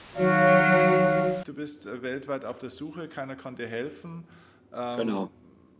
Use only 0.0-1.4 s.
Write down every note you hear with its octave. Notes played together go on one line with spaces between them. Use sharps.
D#3 F#3 F#4 C#5 F5